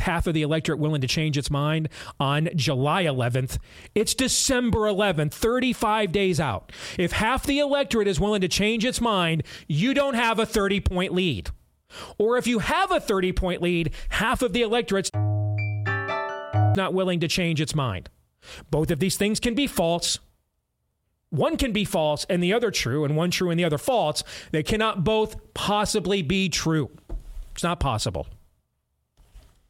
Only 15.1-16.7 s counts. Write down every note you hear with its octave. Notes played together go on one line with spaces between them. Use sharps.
G#2
D7
C#4 G4 E6 A6
D5 E5 A5 E6
F#6
G#2 F#5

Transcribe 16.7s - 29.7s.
not willing to change its mind. Both of these things can be false. One can be false and the other true, and one true and the other false. They cannot both possibly be true. It's not possible.